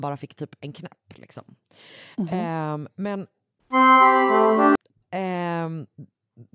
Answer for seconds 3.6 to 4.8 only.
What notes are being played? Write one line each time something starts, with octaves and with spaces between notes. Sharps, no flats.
C4 C6
G4 B5
A3
D4 G4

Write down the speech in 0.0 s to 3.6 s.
bara fick typ en knäpp. Liksom. Ehm, men